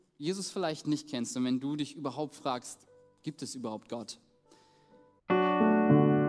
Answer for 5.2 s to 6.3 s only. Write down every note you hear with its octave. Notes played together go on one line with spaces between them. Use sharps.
F#3 D4 F#4
A3
D3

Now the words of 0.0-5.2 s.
Jesus vielleicht nicht kennst und wenn du dich überhaupt fragst, gibt es überhaupt Gott?